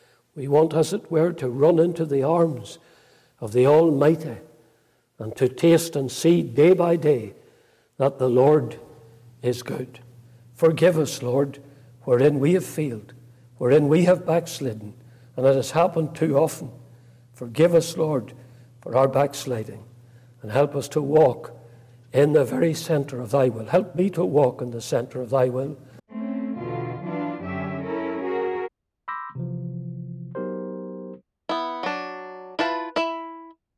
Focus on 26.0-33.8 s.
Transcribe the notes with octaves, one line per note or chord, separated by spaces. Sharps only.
A3 C4 C#4
E2 B2 D3 F4
E3 F#3 B3 D4 F4
F#2 D3 C#4 G4 E5
C#4 E4 A4 A#4
F#4 G#4 A#4
B5 C6 D6 E6 G6 A#6
C3 E3 F3
F#3 B3 D#4 G4 A#4 C5
B3 E4
F#3 D4
E4 F4 B4 A5
E4 E5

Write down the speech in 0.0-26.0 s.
We want, as it were, to run into the arms of the Almighty and to taste and see day by day that the Lord is good. Forgive us, Lord, wherein we have failed, wherein we have backslidden, and it has happened too often. Forgive us, Lord, for our backsliding, and help us to walk in the very center of thy will. Help me to walk in the center of thy will.